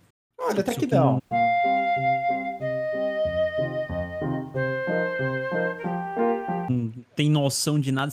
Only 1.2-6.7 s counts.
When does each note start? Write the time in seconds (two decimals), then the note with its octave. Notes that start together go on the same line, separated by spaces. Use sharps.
1.31 A#2 F5
1.64 G3 C4
1.96 C3
2.28 G3 C4 G4
2.60 C3 D#5
2.92 G3 C4 G4
3.25 F2
3.58 C3 D#3 C4 F4
3.89 F2
4.22 C3 D#3 C4 F4
4.54 C3 C5
4.87 F3 D#4 A#4
5.19 C3
5.51 F3 D#4 A#4
5.77 A#4
5.84 F3 G4
6.16 A#3 F4 A#4
6.48 F3